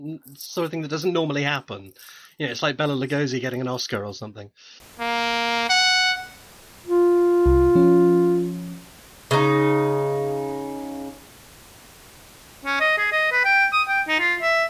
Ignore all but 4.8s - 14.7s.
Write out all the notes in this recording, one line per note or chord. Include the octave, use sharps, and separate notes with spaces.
A#3
F#5
F4
C2
F3 C#4
C#3 D#4
C#4
D#5
G#4
D#5
B4
G5
D#6
G5
D#4
F4
E5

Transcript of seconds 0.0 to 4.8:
sort of thing that doesn't normally happen. You know, it's like Bela Lugosi getting an Oscar or something.